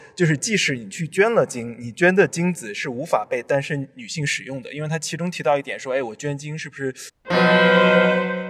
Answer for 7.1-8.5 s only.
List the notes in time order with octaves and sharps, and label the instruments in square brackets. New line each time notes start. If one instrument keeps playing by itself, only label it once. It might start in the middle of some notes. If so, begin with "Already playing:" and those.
[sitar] B2 F3 [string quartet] F#3 B4 [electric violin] C5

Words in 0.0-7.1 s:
就是即使你去捐了精，你捐的精子是无法被单身女性使用的，因为他其中提到一点说，哎，我捐精是不是